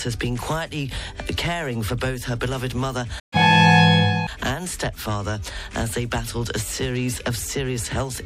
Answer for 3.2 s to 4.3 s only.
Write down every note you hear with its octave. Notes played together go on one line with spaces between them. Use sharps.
G#2 E3 F#5 G#5 A5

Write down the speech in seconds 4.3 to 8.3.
and stepfather as they battled a series of serious health